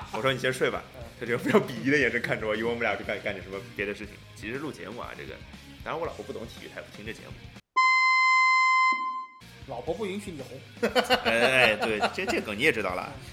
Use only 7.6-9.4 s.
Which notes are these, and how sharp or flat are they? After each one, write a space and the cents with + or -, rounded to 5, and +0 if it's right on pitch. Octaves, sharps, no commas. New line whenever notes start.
C6 -20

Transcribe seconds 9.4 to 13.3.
老婆不允许你红。哎，对， 这这梗你也知道了。